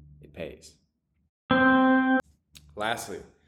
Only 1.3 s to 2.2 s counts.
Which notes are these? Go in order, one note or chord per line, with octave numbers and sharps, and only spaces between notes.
C4